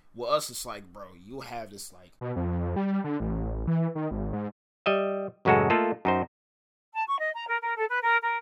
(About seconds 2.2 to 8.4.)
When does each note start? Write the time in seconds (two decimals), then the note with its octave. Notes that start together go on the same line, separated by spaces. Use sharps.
2.21 B2
2.36 F2
2.76 G3
3.04 D3
3.20 A1
3.67 E3
3.95 D#3
4.11 G#1
4.33 G#2
4.86 G3 D#5 E5
5.45 A1 F#2 C#3 G#3 F#4 A4
5.70 A3 A#3 F4 A4 D#5
6.05 F#2 D#4 C5
6.93 A5
7.07 C#6
7.19 D#5
7.35 A#5
7.47 A#4
7.61 A#4
7.77 A4
7.88 B4
8.03 A#4
8.23 A#4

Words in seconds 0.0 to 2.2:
with us, it's like, bro, you have this like,